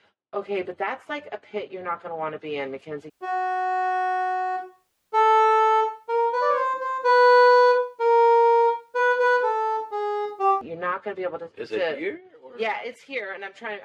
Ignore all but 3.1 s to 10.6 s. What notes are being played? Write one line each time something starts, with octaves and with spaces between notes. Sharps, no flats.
F#4
A4
A#4
B4
D5
C#5
C5
C5
B4
A#4
B4
B4
A4
G#4
G4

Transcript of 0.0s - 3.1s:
"Okay, but that's like a pit you're not going to want to be in, Mackenzie.